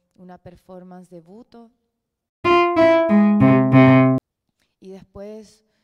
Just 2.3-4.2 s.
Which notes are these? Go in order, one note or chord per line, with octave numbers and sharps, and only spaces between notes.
F4
E4
G#3
C3
C3